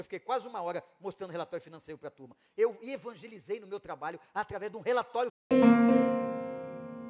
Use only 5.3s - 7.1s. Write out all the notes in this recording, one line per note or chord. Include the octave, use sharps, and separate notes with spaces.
C4
A#3
C4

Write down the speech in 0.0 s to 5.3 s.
eu fiquei quase uma hora mostrando relatório financeiro para a turma. Eu evangelizei no meu trabalho através de um relatório